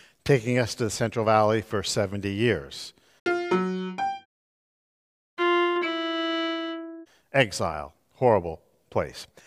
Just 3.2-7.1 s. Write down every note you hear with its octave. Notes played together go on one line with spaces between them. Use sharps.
F4
F#3
G5
F4
E4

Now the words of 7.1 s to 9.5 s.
Exile, horrible place.